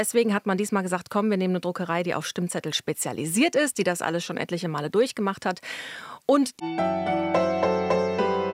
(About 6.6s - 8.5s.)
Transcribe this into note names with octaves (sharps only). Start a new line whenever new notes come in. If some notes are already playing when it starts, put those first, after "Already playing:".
Already playing: E3 F#5 A5
F#2 E5 G5
E3 D5 F#5
F#2 C5 E5
F#2 A4 C5
F#2 A4 C5
G3 G4 B4